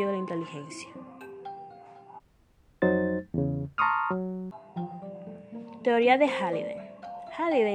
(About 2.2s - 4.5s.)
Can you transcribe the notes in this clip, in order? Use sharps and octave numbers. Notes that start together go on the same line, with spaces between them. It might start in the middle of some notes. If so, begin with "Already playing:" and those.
F2 F#3 D#4 C5 A6
E2 C#3
A5 A#5 C6 C#6 D#6 F6
F#3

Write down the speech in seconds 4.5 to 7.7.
Teoría de Halliday. Halliday